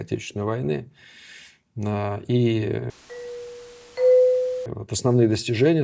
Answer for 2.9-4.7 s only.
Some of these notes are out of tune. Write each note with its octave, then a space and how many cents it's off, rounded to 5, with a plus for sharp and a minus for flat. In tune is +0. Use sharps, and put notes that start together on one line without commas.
B4 -40
B4 +40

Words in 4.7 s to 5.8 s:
вот основные достижения